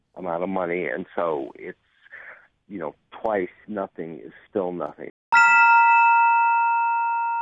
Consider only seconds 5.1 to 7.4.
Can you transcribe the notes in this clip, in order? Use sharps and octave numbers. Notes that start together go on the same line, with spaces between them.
A#5 F6 B6 E7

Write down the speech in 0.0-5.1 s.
amount of money, and so it's you know twice nothing is still nothing.